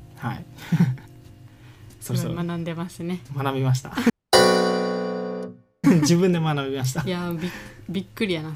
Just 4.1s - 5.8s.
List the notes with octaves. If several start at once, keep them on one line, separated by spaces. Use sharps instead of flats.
B1 C4 D4 F#4 B5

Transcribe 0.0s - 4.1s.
はい。そろそろ学んでますね。学びました。